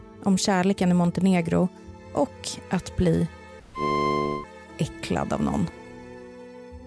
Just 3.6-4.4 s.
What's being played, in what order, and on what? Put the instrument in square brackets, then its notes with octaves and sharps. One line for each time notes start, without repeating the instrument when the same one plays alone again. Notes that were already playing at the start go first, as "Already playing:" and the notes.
[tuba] D2 [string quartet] C6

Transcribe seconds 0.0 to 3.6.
om kärleken i Montenegro och att bli